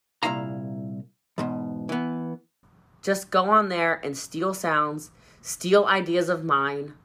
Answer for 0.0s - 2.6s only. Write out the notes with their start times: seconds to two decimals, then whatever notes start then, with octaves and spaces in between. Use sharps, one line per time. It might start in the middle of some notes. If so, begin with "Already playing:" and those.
0.23 C2 G2 A#2 E4 F5 A#5
1.38 E2 G#2 B2
1.89 E3 B3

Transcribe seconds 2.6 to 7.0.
Just go on there and steal sounds, steal ideas of mine.